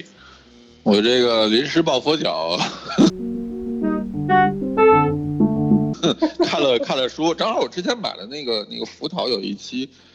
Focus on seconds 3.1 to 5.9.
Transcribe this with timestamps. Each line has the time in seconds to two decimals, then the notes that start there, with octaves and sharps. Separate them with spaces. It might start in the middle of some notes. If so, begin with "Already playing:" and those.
Already playing: F#3
3.19 A#3
3.34 A#3
3.50 F#4
3.66 A#3
3.81 G3 D#4
3.98 G3
4.14 D3
4.28 G3 F#4
4.45 G3
4.61 C4
4.76 C4 A4
4.92 D3
5.08 D3
5.24 D3
5.40 A3
5.56 D3
5.71 A3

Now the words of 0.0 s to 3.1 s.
嗯，我这个临时抱佛脚，